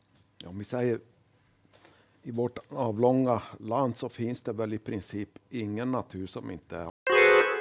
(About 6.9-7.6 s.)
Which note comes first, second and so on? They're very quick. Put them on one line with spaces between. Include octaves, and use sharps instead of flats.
C5 F#4 G#4 B4 A4